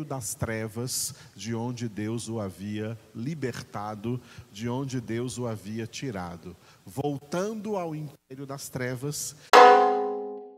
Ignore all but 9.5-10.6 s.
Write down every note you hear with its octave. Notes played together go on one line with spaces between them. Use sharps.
G#3 B3 C4